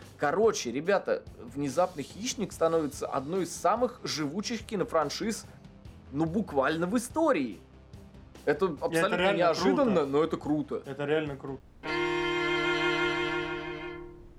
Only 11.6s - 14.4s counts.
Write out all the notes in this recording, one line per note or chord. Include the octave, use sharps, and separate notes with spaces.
D#3 F4